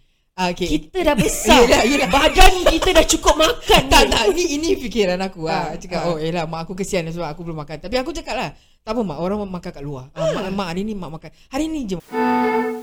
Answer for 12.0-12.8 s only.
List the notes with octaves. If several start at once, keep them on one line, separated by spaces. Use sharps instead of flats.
B3 A4